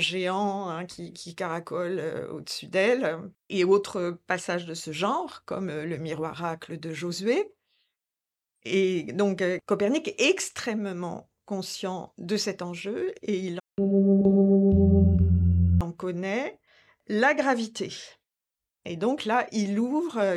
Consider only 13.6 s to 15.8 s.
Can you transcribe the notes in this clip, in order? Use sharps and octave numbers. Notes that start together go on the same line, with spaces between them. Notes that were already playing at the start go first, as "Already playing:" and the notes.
G3
G3
F2
F2